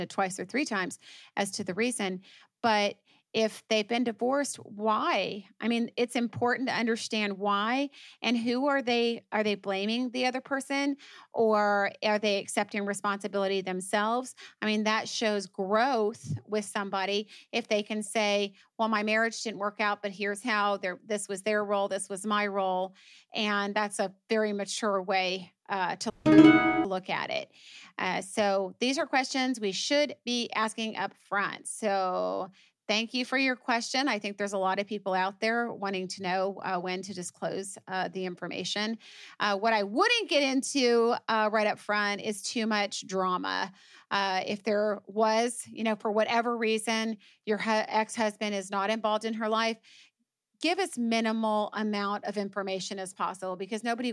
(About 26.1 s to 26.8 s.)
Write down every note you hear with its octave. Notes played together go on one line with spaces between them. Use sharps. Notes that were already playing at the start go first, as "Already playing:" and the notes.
D#4
G#4
E4
F#5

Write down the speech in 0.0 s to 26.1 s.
to twice or three times as to the reason. But if they've been divorced why i mean it's important to understand why and who are they are they blaming the other person or are they accepting responsibility themselves i mean that shows growth with somebody if they can say well my marriage didn't work out but here's how there this was their role this was my role and that's a very mature way uh, to